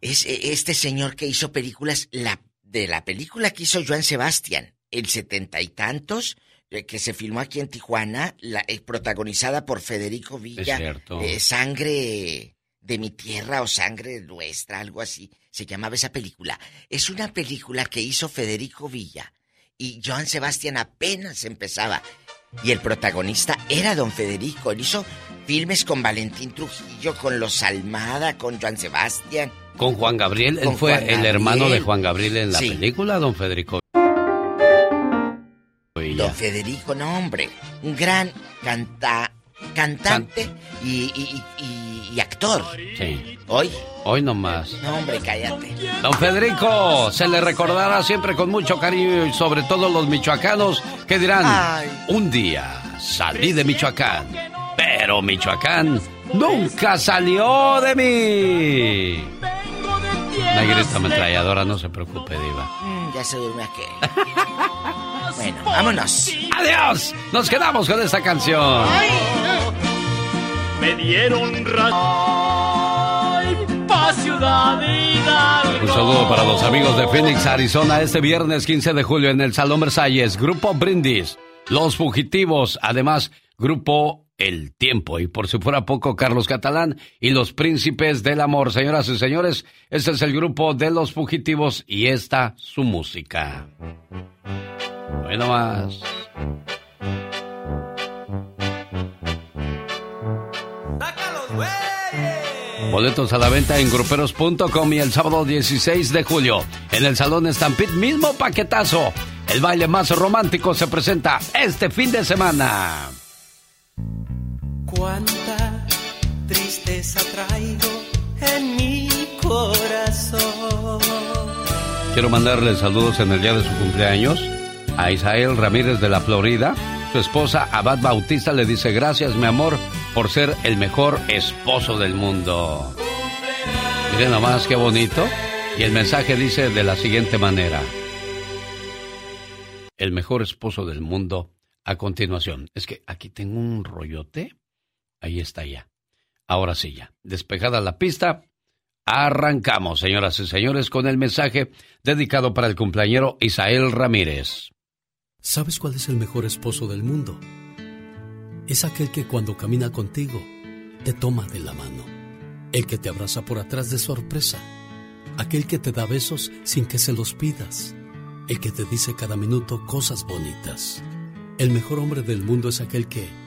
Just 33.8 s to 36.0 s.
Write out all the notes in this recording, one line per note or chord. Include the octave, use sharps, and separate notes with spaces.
D4 F4
D#4
F4
G4
G4
G#4 D5
G4
D4
C4
A#3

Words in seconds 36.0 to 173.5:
Villa. Don Federico, no hombre, un gran canta, cantante y, y, actor. Sí. Hoy. Hoy nomás. No hombre, cállate. Don Federico, se le recordará siempre con mucho cariño y sobre todo los michoacanos que dirán, un día salí de Michoacán, pero Michoacán nunca salió de mí. Una ametralladora, no se preocupe, Diva. Mm, ya se duerme aquí. bueno, vámonos. ¡Adiós! Nos quedamos con esta canción. Me dieron pa ciudad Un saludo para los amigos de Phoenix, Arizona, este viernes 15 de julio en el Salón Versalles, Grupo Brindis, Los Fugitivos, además, Grupo el tiempo. Y por si fuera poco, Carlos Catalán y los príncipes del amor. Señoras y señores, este es el grupo de los fugitivos y esta su música. Bueno más. Boletos a la venta en gruperos.com y el sábado 16 de julio en el Salón Stampede, mismo paquetazo. El baile más romántico se presenta este fin de semana. Cuánta tristeza traigo en mi corazón. Quiero mandarle saludos en el día de su cumpleaños a Isael Ramírez de la Florida. Su esposa Abad Bautista le dice gracias mi amor por ser el mejor esposo del mundo. Miren nomás qué bonito. Y el mensaje dice de la siguiente manera. El mejor esposo del mundo a continuación. Es que aquí tengo un rollote Ahí está ya. Ahora sí ya. Despejada la pista, arrancamos, señoras y señores, con el mensaje dedicado para el cumpleañero Isael Ramírez. ¿Sabes cuál es el mejor esposo del mundo? Es aquel que cuando camina contigo te toma de la mano. El que te abraza por atrás de sorpresa. Aquel que te da besos sin que se los pidas. El que te dice cada minuto cosas bonitas. El mejor hombre del mundo es aquel que